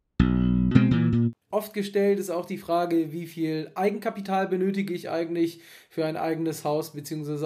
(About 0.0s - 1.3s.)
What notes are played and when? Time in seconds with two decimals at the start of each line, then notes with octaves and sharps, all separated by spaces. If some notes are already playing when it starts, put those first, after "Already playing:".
0.19 B1
0.75 B2 G#3 C4
0.91 A#2 E3
1.13 A#2